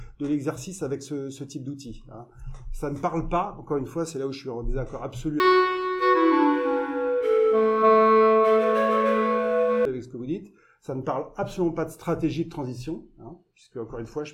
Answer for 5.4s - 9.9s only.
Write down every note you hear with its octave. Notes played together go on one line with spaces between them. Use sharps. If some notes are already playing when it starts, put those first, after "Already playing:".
Already playing: F#4
F#4 B4
E4
D4
C#4
A4
A3
A3
A3 A4
B4
C#5
A4
B4
A3